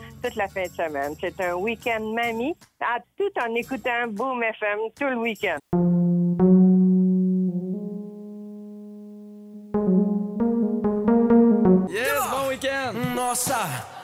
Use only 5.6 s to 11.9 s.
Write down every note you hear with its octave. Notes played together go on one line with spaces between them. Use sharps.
F3
F#3
F3
F#3
G#3
G#3
F#3
G#3
A#3
G#3
G#3
A#3
A#3
G#3
F#3